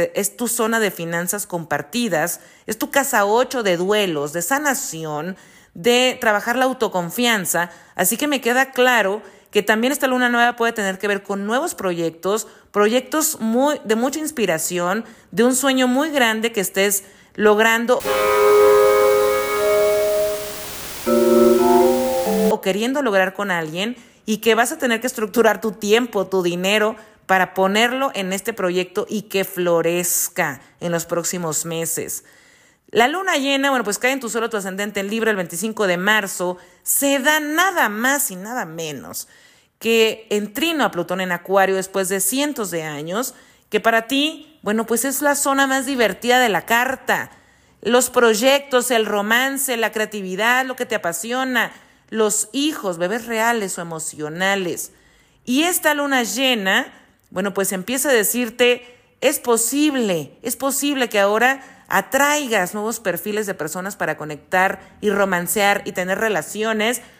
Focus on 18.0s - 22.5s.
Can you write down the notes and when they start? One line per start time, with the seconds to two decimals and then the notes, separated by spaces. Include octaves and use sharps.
18.05 G#2 G3 G#3 C#4 G#4 C5 C#5
19.59 D#5
21.06 A#3 F4 F#4 C5 D5 E6
21.58 B3 F4 F#4 F5 A5 A#5
21.80 C5 G5
22.26 G3 A4 E5 G#5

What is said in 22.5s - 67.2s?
o queriendo lograr con alguien y que vas a tener que estructurar tu tiempo, tu dinero para ponerlo en este proyecto y que florezca en los próximos meses. La luna llena, bueno, pues cae en tu solo tu ascendente en Libra el 25 de marzo, se da nada más y nada menos que en trino a Plutón en Acuario después de cientos de años, que para ti, bueno, pues es la zona más divertida de la carta. Los proyectos, el romance, la creatividad, lo que te apasiona, los hijos, bebés reales o emocionales. Y esta luna llena, bueno, pues empieza a decirte, es posible, es posible que ahora atraigas nuevos perfiles de personas para conectar y romancear y tener relaciones